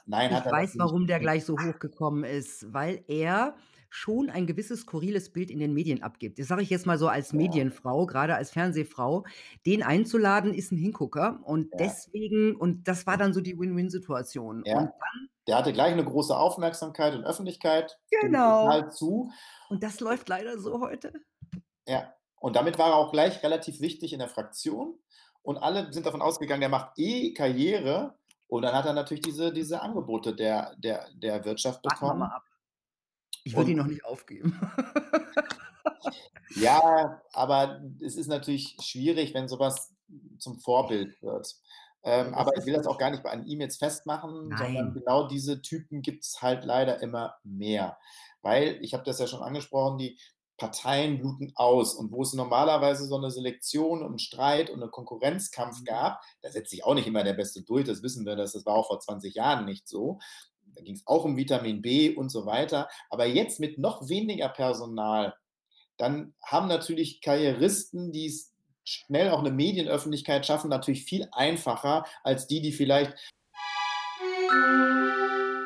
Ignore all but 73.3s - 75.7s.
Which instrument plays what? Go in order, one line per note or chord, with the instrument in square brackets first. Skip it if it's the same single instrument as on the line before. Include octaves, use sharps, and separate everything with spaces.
[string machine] G#5 B5 D6
F#4 C#7
[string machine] C4 [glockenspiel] E6 F#6 A6
[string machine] G4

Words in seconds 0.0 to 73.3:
nein, ich hat er. Ich weiß, warum der gleich so hochgekommen ist, weil er schon ein gewisses skurriles Bild in den Medien abgibt. Das sage ich jetzt mal so als Medienfrau, gerade als Fernsehfrau, den einzuladen ist ein Hingucker und ja. deswegen, und das war dann so die Win-Win-Situation. Ja. Und dann der hatte gleich eine große Aufmerksamkeit und Öffentlichkeit. Genau. Halt zu. Und das läuft leider so heute. Ja. Und damit war er auch gleich relativ wichtig in der Fraktion. Und alle sind davon ausgegangen, der macht eh Karriere. Und dann hat er natürlich diese, diese Angebote der, der, der Wirtschaft bekommen. Ab. Ich würde ihn noch nicht aufgeben. ja, aber es ist natürlich schwierig, wenn sowas zum Vorbild wird. Ähm, aber ich will das auch gar nicht an ihm jetzt festmachen, Nein. sondern genau diese Typen gibt es halt leider immer mehr. Weil, ich habe das ja schon angesprochen, die Parteien bluten aus. Und wo es normalerweise so eine Selektion und Streit und einen Konkurrenzkampf mhm. gab, da setzt sich auch nicht immer der Beste durch, das wissen wir, das, das war auch vor 20 Jahren nicht so da ging es auch um Vitamin B und so weiter. Aber jetzt mit noch weniger Personal, dann haben natürlich Karrieristen, die es schnell auch eine Medienöffentlichkeit schaffen, natürlich viel einfacher als die, die vielleicht